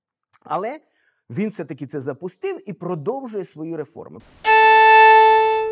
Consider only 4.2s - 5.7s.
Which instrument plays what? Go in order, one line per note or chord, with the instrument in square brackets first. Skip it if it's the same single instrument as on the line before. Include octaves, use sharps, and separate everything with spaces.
[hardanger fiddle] A4 A5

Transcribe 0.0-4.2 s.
Але він все-таки це запустив і продовжує свої реформи.